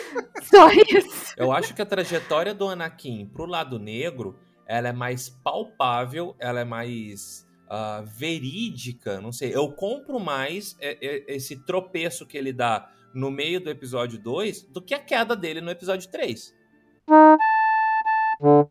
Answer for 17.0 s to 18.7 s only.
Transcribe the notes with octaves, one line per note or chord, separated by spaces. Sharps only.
D#4
A5
A5
D3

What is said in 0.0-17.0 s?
Só isso. Eu acho que a trajetória do Anakin pro lado negro, ela é mais palpável, ela é mais ah, verídica, não sei. Eu compro mais esse tropeço que ele dá no meio do episódio 2 do que a queda dele no episódio 3.